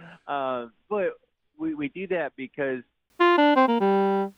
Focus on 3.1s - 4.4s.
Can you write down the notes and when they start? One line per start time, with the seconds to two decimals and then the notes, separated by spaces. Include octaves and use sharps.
3.20 F4
3.38 D4
3.56 C4
3.68 A#3
3.80 G3